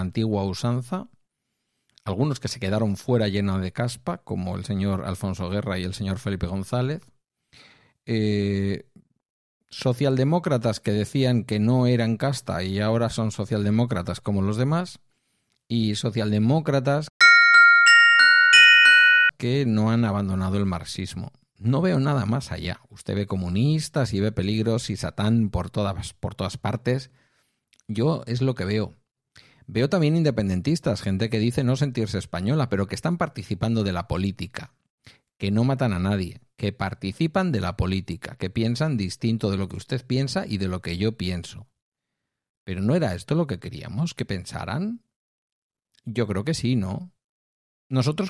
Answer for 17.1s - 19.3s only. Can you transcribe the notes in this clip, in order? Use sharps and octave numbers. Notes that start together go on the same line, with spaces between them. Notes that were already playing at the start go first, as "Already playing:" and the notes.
F6 A#6 C#7
F6
A#6 F7
F#6
A#6 D#7 F#7
F#6